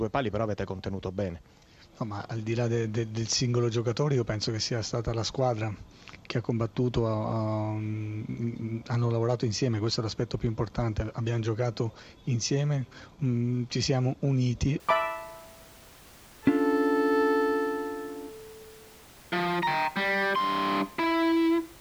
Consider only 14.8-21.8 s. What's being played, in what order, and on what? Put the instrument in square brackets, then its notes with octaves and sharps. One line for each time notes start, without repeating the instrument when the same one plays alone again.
[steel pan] E5 A5 B5 D6
[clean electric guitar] C#4 D4 F4 [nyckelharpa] A4
[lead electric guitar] F3
G5 A#5
G3
G2 C6
E4